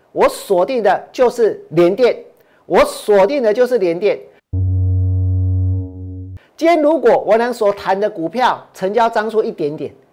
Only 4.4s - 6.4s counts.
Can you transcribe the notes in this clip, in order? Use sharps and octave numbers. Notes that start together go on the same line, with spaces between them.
F#2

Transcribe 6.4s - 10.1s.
今天如果我俩所谈的股票成交张数一点点，